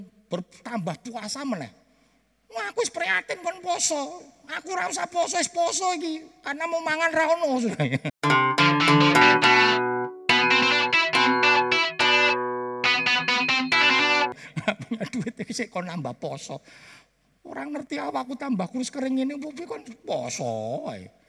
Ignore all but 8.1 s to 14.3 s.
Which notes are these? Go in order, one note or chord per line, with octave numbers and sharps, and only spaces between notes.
D3
C3
D3 F3
E3
D3
F3
B2
G3
B2 A3
B2 B3
C4
C4
D4
E4
B2 C4
D4
E4
B2 D4
B3
B3
B3
C4
B2 E4
D4
C4
D4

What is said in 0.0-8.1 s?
bertambah puasa meneh. Wah, aku prihatin kon poso. Aku ora usah poso, wis poso iki. Karena mau mangan ra ono.